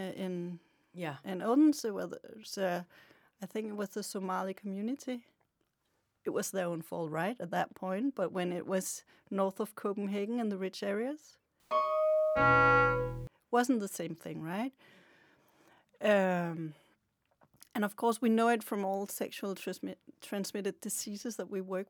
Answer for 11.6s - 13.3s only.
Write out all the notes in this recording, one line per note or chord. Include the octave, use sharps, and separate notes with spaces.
D#5 C#6
E1 C#4 B4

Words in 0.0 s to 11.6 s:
in yeah. in Odense, where there's, uh, I think it was the Somali community. It was their own fault, right, at that point. But when it was north of Copenhagen in the rich areas,